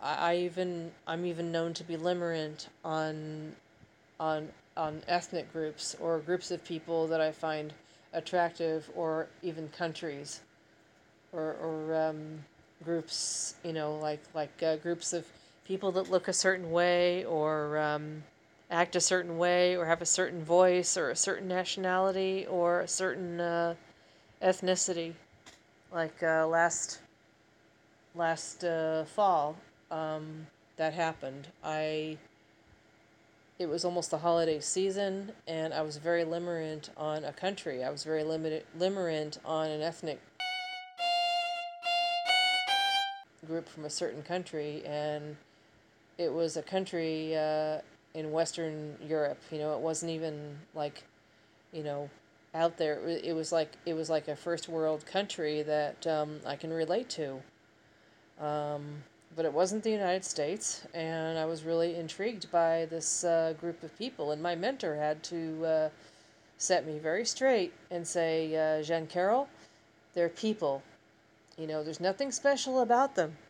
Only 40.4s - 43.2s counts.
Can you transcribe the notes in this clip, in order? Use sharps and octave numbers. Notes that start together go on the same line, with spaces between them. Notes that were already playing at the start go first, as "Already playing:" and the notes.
Already playing: F#5
F5
F5
F#5
G5